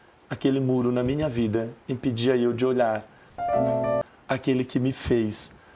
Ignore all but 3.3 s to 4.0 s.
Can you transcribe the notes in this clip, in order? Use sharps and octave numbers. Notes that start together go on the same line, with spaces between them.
F5
D5
B2 A3 C4 E5
D5